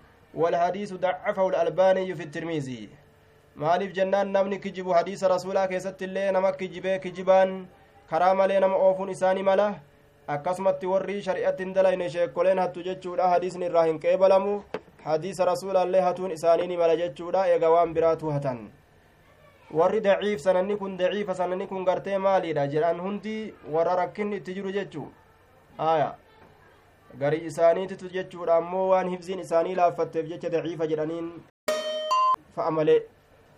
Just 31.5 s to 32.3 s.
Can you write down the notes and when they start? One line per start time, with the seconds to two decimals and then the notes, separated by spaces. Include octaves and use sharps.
31.68 D#5
32.11 C6